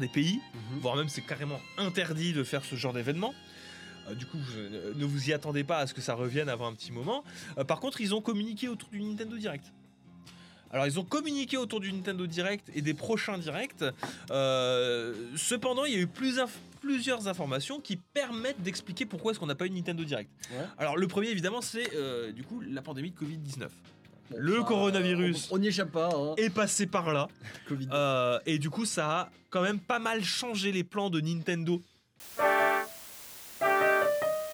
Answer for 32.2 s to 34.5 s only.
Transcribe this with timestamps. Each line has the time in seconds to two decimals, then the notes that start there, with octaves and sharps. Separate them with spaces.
32.38 A3 D4 G4 D5
32.59 E5
33.61 A3 D4 G4 E5
33.81 D#5
34.02 D5
34.22 D#5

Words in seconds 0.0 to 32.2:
des pays, voire même c'est carrément interdit de faire ce genre d'événement. Euh, du coup, je- ne vous y attendez pas à ce que ça revienne avant un petit moment. Euh, par contre, ils ont communiqué autour du Nintendo Direct. Alors, ils ont communiqué autour du Nintendo Direct et des prochains directs. Euh, cependant, il y a eu plus inf- plusieurs informations qui permettent d'expliquer pourquoi est-ce qu'on n'a pas eu Nintendo Direct. Ouais. Alors, le premier, évidemment, c'est euh, du coup la pandémie de Covid-19. Bon, Le ça, coronavirus. On n'y échappe pas. Hein. Est passé par là. Covid. Euh, et du coup, ça a quand même pas mal changé les plans de Nintendo